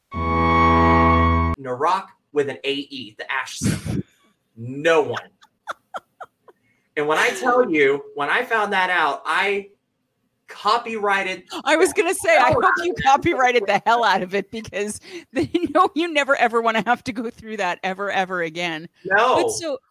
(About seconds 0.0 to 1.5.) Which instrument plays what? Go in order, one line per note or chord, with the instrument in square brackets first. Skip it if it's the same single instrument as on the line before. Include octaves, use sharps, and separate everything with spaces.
[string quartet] E2 C#6